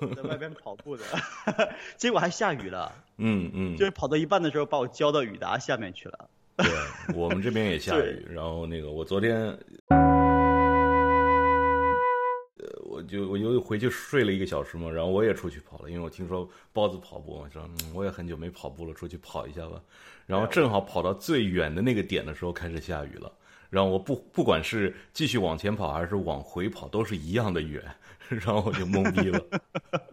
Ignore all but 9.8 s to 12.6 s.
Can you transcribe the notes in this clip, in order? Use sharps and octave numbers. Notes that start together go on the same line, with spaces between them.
D#2 C#4 B4 F#5